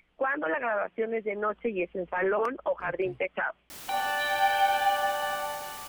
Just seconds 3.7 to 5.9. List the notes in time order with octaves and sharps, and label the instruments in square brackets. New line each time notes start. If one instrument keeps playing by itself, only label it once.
[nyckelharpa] D5 F#5 [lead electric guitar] G5 [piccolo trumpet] A5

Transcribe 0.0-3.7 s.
cuando la graduación es de noche y es en salón o jardín techado,